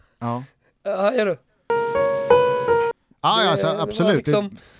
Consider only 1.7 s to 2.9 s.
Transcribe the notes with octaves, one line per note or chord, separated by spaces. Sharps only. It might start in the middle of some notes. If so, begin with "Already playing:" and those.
Already playing: A#4
C#5
B4
A#4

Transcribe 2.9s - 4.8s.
Ja, det, alltså, absolut. Liksom,